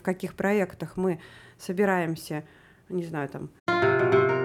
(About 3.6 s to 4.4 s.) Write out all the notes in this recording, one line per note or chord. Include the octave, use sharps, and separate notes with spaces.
F4
C3
B2
C3
A#4